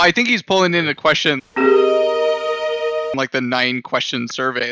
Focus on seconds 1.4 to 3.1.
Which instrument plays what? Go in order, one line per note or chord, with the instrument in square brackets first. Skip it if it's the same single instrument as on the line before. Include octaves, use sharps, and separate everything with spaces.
[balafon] C4 G4 G#4 [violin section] A#4 D#5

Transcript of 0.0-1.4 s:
I think he's pulling in a question